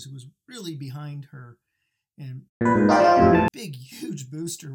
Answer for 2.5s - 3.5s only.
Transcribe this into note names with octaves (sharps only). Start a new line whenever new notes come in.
A#2 B4
G#2
D#4 F4 G4 D5
F3 F4
F2 A2 C3
A2 E3 A5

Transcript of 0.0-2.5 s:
who was really behind her and